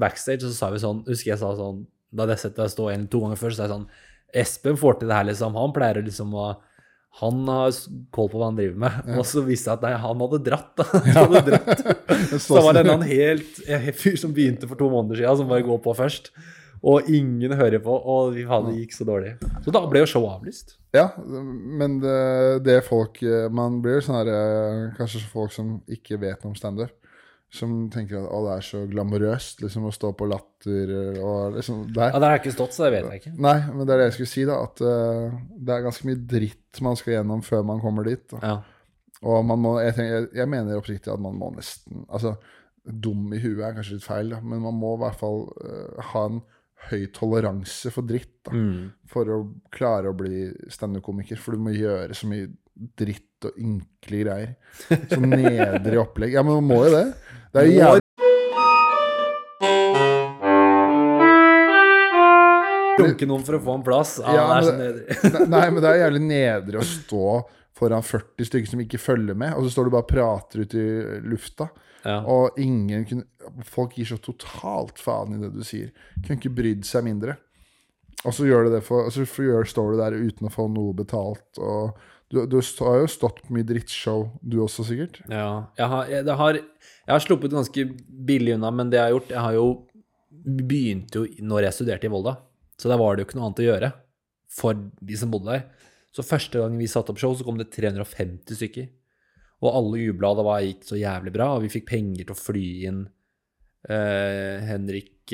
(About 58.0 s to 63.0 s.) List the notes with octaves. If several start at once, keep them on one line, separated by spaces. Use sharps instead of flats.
B4
A#5 D#6
D5
G3
C#3
G2
D3
E4
G4
F4
G4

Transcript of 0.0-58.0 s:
backstage, og så sa vi sånn Husker jeg sa sånn Da jeg sett deg stå en to ganger før, så sa jeg sånn Espen får til det her, liksom. Han pleier liksom å Han har koll på hva han driver med. Og så viste det at nei, han hadde dratt, da. Han hadde dratt. Så det var det en helt fyr som begynte for to måneder siden, som bare går på først. Og ingen hører på, og vi faen, det gikk så dårlig. Så da ble jo showet avlyst. Ja, men det, det folk Man blir sånn her eh, Kanskje folk som ikke vet noe om standup. Som tenker at å, det er så glamorøst liksom å stå på latter og liksom der. Ja, Der har jeg ikke stått, så det vet jeg ikke. Nei, men det er det jeg skulle si, da. At uh, det er ganske mye dritt man skal gjennom før man kommer dit. Da. Ja. Og man må, jeg, tenker, jeg, jeg mener oppriktig at man må nesten Altså, dum i huet er kanskje litt feil, da, men man må i hvert fall uh, ha en høy toleranse for dritt. da Mm. for å klare å bli standup-komiker. For du må gjøre så mye dritt og ynkelige greier. Så nedrig opplegg. Ja, men man må jo det. Det er Må